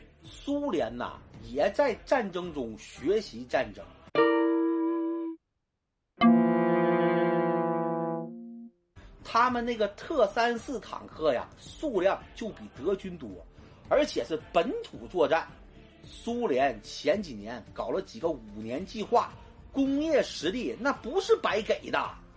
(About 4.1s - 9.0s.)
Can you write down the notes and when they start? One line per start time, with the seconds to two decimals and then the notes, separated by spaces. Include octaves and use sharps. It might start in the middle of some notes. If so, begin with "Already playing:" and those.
4.15 E4 A#4 D5
6.21 E3 F3 A#3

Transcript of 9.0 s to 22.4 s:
他们那个特三四坦克呀，数量就比德军多。而且是本土作战，苏联前几年搞了几个五年计划，工业实力那不是白给的，